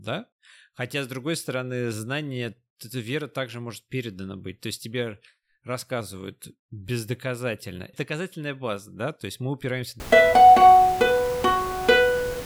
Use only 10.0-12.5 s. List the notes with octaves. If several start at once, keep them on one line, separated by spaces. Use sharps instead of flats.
B4 E5
F#5
F#4 F#5
B4
F#4
B4